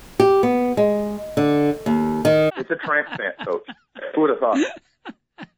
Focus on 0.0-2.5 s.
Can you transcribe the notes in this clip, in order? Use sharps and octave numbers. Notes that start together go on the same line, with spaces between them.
G4
B3
G#3
D3
D#2
D#3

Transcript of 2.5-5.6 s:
It's a transplant, coach. Who would have thought?